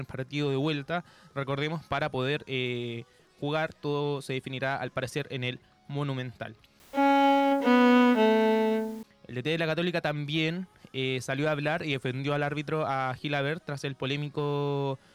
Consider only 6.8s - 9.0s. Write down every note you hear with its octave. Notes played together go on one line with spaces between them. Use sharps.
C#4
B3
A3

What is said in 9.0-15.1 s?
El DT de la Católica también eh, salió a hablar y defendió al árbitro a Gilabert tras el polémico